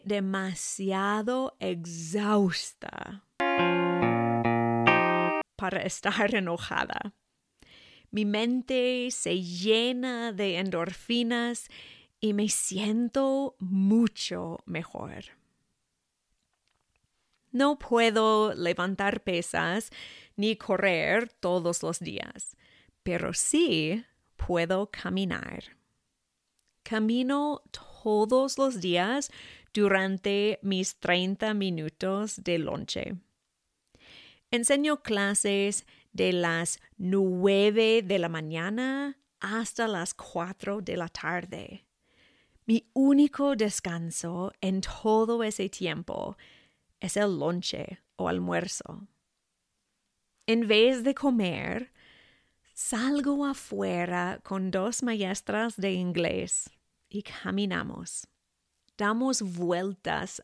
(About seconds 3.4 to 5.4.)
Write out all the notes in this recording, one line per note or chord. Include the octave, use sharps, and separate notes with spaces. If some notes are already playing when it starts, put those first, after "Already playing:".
Already playing: C#4 F4
F3
A#2
A#2
F3 D#4 G4